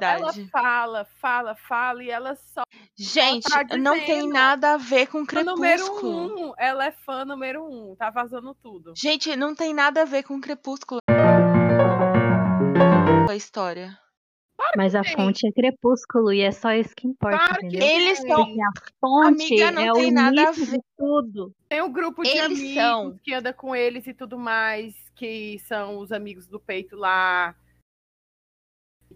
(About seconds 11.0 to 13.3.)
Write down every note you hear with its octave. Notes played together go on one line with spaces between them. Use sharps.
A#2 D5
D#5
F3 D5
F3
A#2
A#2 D5
F#3 C#5
C5
F#3 C#5
A#2
F#2
F#2
C#3
F3 C#5
G2 C5
E3 A#4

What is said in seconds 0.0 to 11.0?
criatividade. Ela fala, fala, fala e ela só Gente, tá não tem nada a ver com fã número Crepúsculo. um. Ela é fã número um. Tá vazando tudo. Gente, não tem nada a ver com Crepúsculo